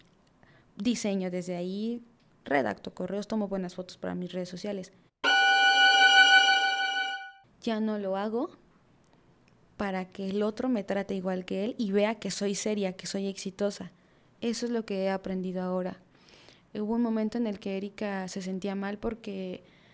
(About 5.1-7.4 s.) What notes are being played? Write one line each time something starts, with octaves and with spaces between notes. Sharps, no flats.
G5 F#6